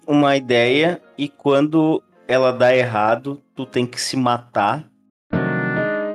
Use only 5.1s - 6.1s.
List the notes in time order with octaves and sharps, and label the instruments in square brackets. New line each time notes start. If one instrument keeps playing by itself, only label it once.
[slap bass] C3 F3 A3 [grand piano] D#3 F#3 [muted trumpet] D4
[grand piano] G#3 D#4